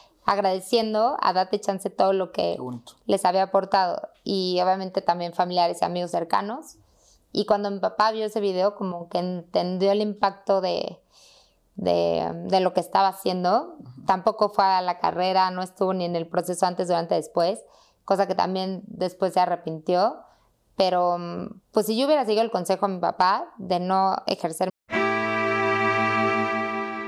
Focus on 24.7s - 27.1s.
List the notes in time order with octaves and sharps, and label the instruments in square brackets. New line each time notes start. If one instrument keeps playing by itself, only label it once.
[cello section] A2 A3 E4 G4